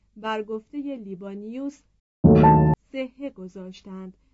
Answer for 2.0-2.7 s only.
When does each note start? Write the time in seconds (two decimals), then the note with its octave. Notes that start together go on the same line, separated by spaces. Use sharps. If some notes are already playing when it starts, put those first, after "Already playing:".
2.24 D#2 D#3 F#3 A3
2.43 A5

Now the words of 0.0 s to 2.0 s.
بر گفته لیبانیوس